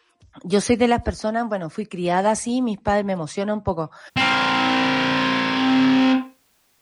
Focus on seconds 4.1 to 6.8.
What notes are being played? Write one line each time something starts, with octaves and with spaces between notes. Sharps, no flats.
C4 A#4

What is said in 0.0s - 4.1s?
yo soy de las personas, bueno, fui criada así, mis padres me emociona un poco.